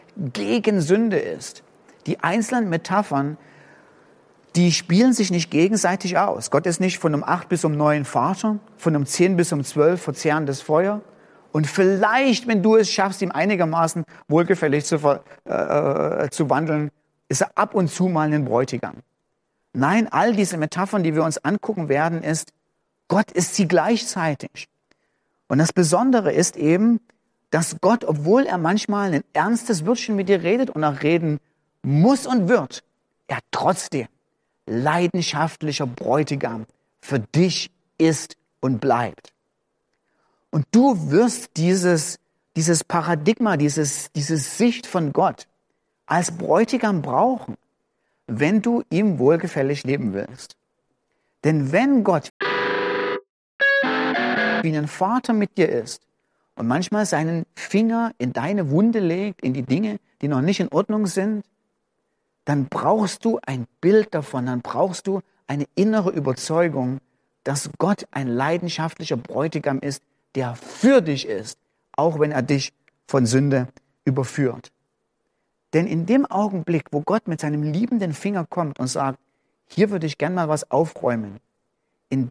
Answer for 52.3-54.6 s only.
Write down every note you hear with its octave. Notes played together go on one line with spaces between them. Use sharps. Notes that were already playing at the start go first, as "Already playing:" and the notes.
G4 G#4 B4
C#5
C4 D#4 G#4 A4
B3 F#4 D5 F5
A3 G4 B4 C#5 F5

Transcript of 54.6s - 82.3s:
wie ein Vater mit dir ist und manchmal seinen Finger in deine Wunde legt, in die Dinge, die noch nicht in Ordnung sind, dann brauchst du ein Bild davon, dann brauchst du eine innere Überzeugung, dass Gott ein leidenschaftlicher Bräutigam ist, der für dich ist, auch wenn er dich von Sünde überführt. Denn in dem Augenblick, wo Gott mit seinem liebenden Finger kommt und sagt, hier würde ich gern mal was aufräumen. In